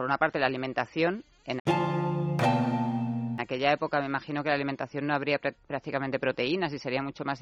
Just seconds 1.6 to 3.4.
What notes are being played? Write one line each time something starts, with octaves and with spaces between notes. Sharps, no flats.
D2 F3 F4 G#5 A5
B2 A#3 A#4 D#5 G5 A5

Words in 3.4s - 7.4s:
aquella época me imagino que la alimentación no habría pr- prácticamente proteínas y sería mucho más